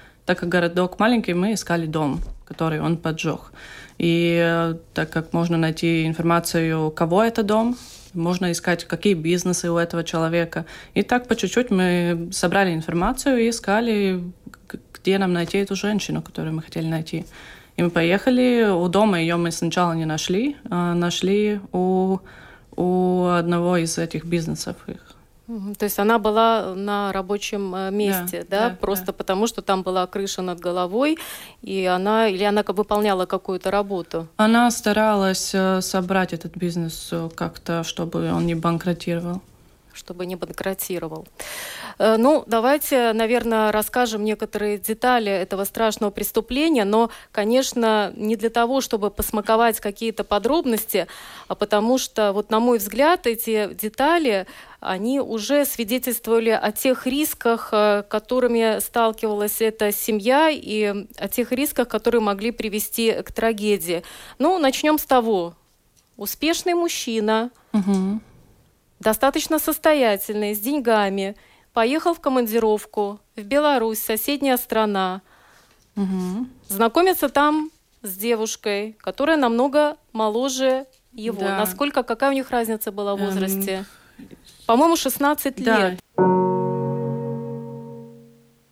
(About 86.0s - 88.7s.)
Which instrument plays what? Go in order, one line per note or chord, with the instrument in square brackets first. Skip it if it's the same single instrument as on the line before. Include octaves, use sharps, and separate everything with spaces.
[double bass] C#3 A#3 [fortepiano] F#3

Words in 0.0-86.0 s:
Так как городок маленький, мы искали дом, который он поджег. И э, так как можно найти информацию, кого это дом, можно искать, какие бизнесы у этого человека. И так по чуть-чуть мы собрали информацию и искали, где нам найти эту женщину, которую мы хотели найти. И мы поехали, у дома ее мы сначала не нашли, а нашли у, у одного из этих бизнесов их. То есть она была на рабочем э, месте, да, да, да просто да. потому что там была крыша над головой, и она или она выполняла какую-то работу. Она старалась э, собрать этот бизнес э, как-то, чтобы он не банкротировал. Чтобы не банкротировал. Э, ну, давайте, наверное, расскажем некоторые детали этого страшного преступления, но, конечно, не для того, чтобы посмаковать какие-то подробности, а потому что, вот на мой взгляд, эти детали, они уже свидетельствовали о тех рисках, э, которыми сталкивалась эта семья, и о тех рисках, которые могли привести к трагедии. Ну, начнем с того. Успешный мужчина, угу достаточно состоятельный, с деньгами, поехал в командировку в Беларусь, соседняя страна, угу. знакомится там с девушкой, которая намного моложе его. Да. Насколько, какая у них разница была в эм, возрасте? Эм... По-моему, 16 да, лет.